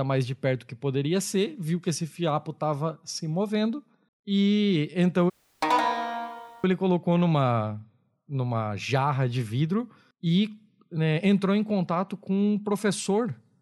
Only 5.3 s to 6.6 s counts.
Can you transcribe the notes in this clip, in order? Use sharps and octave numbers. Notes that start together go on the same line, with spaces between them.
D#3
B3
A#3